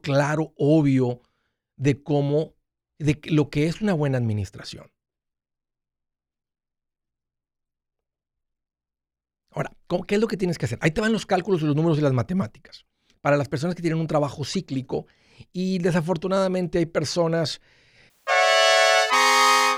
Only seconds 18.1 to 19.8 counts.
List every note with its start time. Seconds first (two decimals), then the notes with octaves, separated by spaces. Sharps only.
18.29 A4 C#5 D5 E5 F#5
19.11 C4 G#4 A#5 C6 C#6 D#6